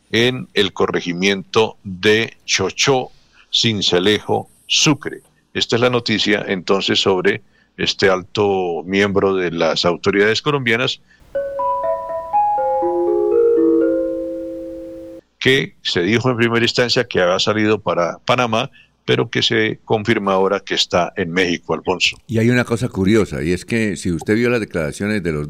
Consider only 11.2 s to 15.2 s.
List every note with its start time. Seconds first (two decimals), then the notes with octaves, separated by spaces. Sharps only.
11.35 C#5
11.59 B5
11.84 E5
12.09 E5
12.33 G#5
12.58 C5
12.82 F4
13.07 G#4
13.32 A#4
13.57 E4
13.81 C5